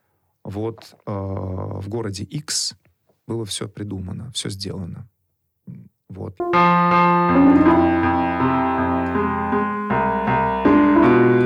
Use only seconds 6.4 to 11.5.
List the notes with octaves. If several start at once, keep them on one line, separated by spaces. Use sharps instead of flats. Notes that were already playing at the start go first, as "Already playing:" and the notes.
Already playing: F4
F3
F3
F2
C#4
D4
D#4
F2 E4
F2
C3
F2
G#3
G#3
C2
C2
G#3 D4
E4
B2 F4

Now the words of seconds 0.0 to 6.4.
Вот э, в городе X было все придумано, все сделано. Вот.